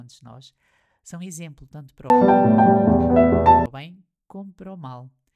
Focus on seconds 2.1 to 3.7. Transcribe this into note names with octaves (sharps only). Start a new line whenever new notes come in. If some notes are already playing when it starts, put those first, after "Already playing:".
Already playing: B3 A5
G3
G5
A2
G5
G3
E2
B3
E5
E2
A5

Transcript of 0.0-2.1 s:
antes de nós, são exemplo tanto para